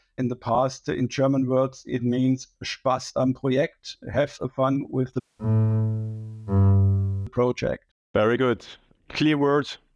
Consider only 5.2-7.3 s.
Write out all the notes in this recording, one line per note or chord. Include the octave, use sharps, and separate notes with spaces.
A2
G2